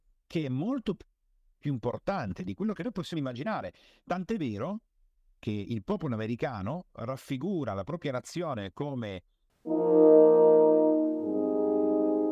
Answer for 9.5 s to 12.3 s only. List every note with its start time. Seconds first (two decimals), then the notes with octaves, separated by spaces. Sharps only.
9.68 F3 A#3 D#4
11.21 G#2 G3 C4 D#4 G#4